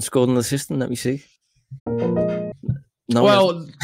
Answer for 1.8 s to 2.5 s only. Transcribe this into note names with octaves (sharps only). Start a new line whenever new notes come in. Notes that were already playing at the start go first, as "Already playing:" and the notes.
A#2 A#4
F3 B4
G#3 D#5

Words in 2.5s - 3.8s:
No, well,